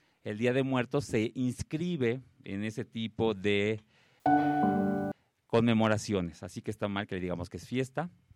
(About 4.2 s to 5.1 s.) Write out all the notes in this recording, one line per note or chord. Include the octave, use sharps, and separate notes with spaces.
D3 F#5
G3